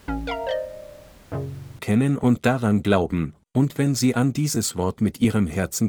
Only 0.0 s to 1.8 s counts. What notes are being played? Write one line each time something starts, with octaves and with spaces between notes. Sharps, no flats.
A1 C#4
A#4 E5 F5 A#5
C5 D5 D#5
F#2 A#2 C#3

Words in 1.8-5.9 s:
kennen und daran glauben, und wenn sie an dieses Wort mit ihrem Herzen